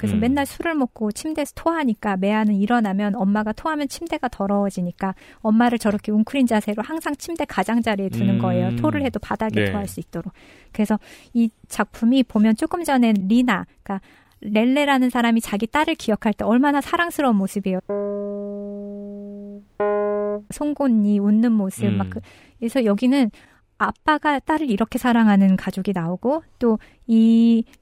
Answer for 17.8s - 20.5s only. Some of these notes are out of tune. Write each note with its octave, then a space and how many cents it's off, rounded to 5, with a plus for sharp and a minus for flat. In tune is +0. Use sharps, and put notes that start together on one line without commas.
G#3 -40
G#3 -10